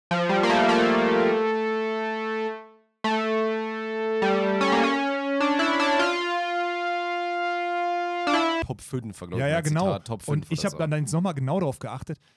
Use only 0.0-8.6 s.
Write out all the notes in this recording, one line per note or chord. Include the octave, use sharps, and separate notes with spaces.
F3
G3
A#3
A3
A3
A3
G3
C#4
A#3
C#4
D4
E4
D4
F4
D4
E4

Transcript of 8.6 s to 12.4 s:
Top 5, glaube ich. ja, ja, genau. Zitat, Top 5 und ich habe dann jetzt nochmal genau darauf geachtet.